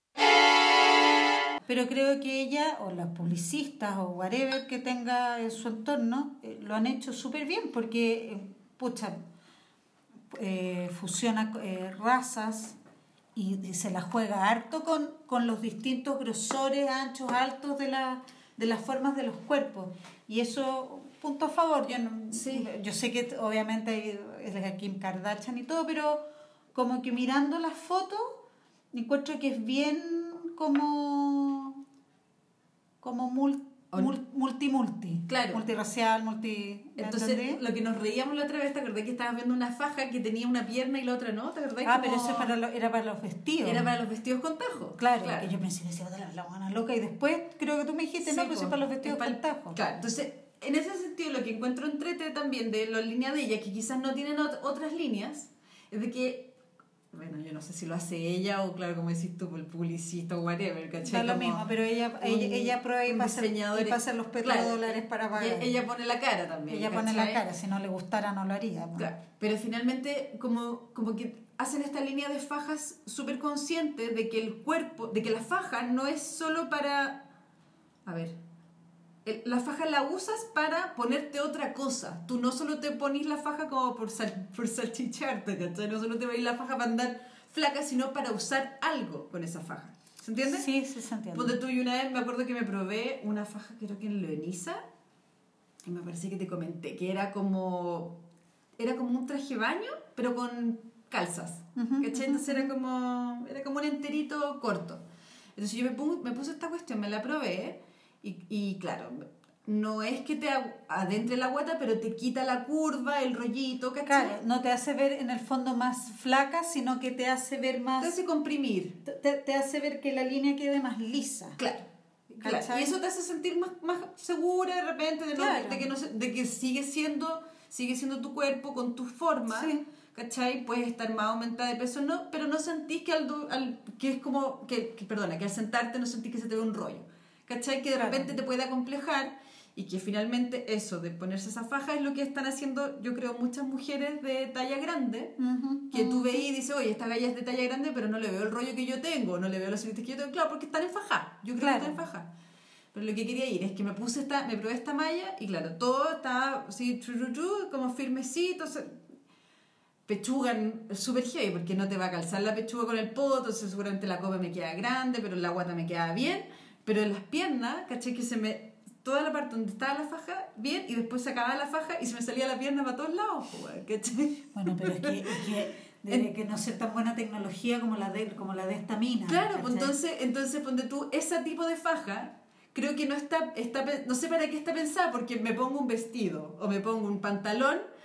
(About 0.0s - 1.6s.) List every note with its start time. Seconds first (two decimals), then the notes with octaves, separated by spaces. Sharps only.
0.18 D4 F#4 G#4 A4 F5 B5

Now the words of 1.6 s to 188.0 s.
Pero creo que ella, o las publicistas, o whatever que tenga en su entorno, eh, lo han hecho súper bien, porque, eh, pucha, eh, fusiona eh, razas y, y se la juega harto con, con los distintos grosores, anchos, altos de, la, de las formas de los cuerpos. Y eso, punto a favor. Yo, no- Sí. yo sé que obviamente hay- es Kim Kardashian y todo, pero como que mirando las fotos, encuentro que es bien como como multi multi Claro. multirracial multi ¿me Entonces, entendés? lo que nos reíamos la otra vez, ¿te acordás que estabas viendo una faja que tenía una pierna y la otra no? ¿Te acordás? ah Como- pero eso es para lo- era para los vestidos Era para los vestidos con tajo. claro, que yo pensé que decía la, la buena loca y después creo que tú me dijiste no Sí, pues po, es para los vestidos es con tajo Claro, entonces, en ese sentido, lo que encuentro entrete también de la línea de ella, que quizás no tienen ot- otras líneas, es de que, bueno, yo no sé si lo hace ella o, claro, como decís tú, el publicista o whatever, ¿cachai? da lo Como mismo pero ella ella, ella prueba y pasa, y pasa los petrodólares para y- pagar Ella pone la cara también. ella pone la cara si no le gustara no lo haría. Claro, pero finalmente como, como que hacen esta línea de fajas súper consciente de que el cuerpo, de que la faja no es solo para... A ver, la faja la usas para ponerte otra cosa. Tú no solo te ponís la faja como por, sal, por salchicharte, ¿cachai? No solo te ponís la faja para andar flaca, sino para usar algo con esa faja. ¿Se entiende? sí sí se entiende Ponte tú y una vez me acuerdo que me probé una faja, creo que en Leonisa, y me parece que te comenté, que era como, era como un traje baño, pero con calzas. Ujú, ¿Cachai? Entonces era como, era como un enterito corto. Entonces yo me, pu- me puse esta cuestión, me la probé, y, y claro, no es que te adentre la guata, pero te quita la curva, el rollito, ¿cachai? Claro, no te hace ver en el fondo más flaca, sino que te hace ver más... Te hace comprimir. te, te hace ver que la línea quede más lisa. Claro. Claro, y eso te hace sentir más, más segura de repente de, no- de que no se- de que sigue siendo sigue siendo tu cuerpo con tu forma Sí. ¿cachai? puedes estar más aumentada de peso no pero no sentís que al, al- que es como que, que, perdona que al sentarte no sentís que se te ve un rollo ¿cachai? que de Claro. repente te puede acomplejar y que finalmente eso de ponerse esa faja es lo que están haciendo yo creo muchas mujeres de talla grande Ujú, que tú veís y dices, oye, esta galla es de talla grande, pero no le veo el rollo que yo tengo, no le veo los silites que yo tengo. Claro, porque están en faja. Yo creo Claro. que están en faja. Pero lo que quería ir es que me puse esta, me probé esta malla y claro, todo estaba así, tru, tru, como firmecito. o sea, pechuga súper heavy, porque no te va a calzar la pechuga con el poto, entonces seguramente la copa me queda grande, pero la guata me queda bien. Pero en las piernas, caché que se me. Toda la parte donde estaba la faja, bien, y después se acababa la faja y se me salía la pierna para todos lados, ¿cachai? Bueno, pero es que, es que debe que no ser tan buena tecnología como la de, como la de esta mina. Claro, pues ¿cachai? entonces, entonces ponte tú, ese tipo de faja, creo que no está, está, no sé para qué está pensada, porque me pongo un vestido o me pongo un pantalón,